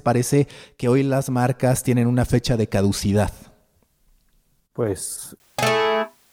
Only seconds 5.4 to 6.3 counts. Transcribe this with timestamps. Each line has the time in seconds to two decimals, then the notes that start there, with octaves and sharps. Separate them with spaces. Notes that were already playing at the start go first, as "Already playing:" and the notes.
5.59 G#4
5.63 A3
5.67 E4